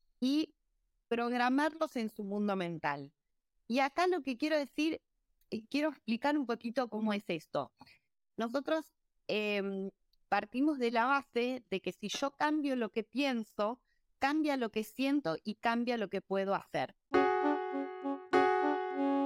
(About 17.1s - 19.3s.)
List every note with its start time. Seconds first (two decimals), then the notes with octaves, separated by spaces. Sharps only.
17.13 C#4 F#4 G#4
17.43 D4
17.73 C#4
18.04 C#4
18.33 C#4 F#4 G#4
18.63 D4
18.93 C#4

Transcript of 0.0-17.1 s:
y programarlos en su mundo mental. Y acá lo que quiero decir, eh, quiero explicar un poquito cómo es esto. Nosotros em, partimos de la base de que si yo cambio lo que pienso, cambia lo que siento y cambia lo que puedo hacer.